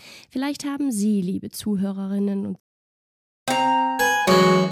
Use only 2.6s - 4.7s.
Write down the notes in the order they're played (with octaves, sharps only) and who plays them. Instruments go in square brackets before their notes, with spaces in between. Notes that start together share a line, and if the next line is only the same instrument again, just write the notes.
[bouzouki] C4 A#5
[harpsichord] B4 [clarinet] G#5
[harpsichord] F#2 E3 [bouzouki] G#3 [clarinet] F#4